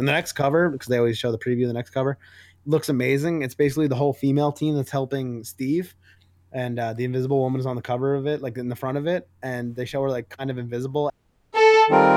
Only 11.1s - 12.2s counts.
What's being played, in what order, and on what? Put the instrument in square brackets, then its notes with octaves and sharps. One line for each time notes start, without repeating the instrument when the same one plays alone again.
[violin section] A4
[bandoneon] D#3 G3 C4 F4 A#4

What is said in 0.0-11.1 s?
And the next cover, because they always show the preview of the next cover, looks amazing. It's basically the whole female team that's helping Steve. And uh, the Invisible Woman is on the cover of it, like in the front of it, and they show her like kind of invisible.